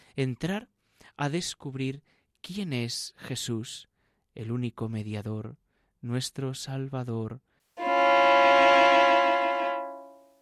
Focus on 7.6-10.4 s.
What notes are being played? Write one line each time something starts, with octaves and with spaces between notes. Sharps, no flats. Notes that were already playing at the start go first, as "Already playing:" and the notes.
C#4 E4 F4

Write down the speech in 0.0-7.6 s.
entrar a descubrir quién es Jesús, el único mediador, nuestro Salvador,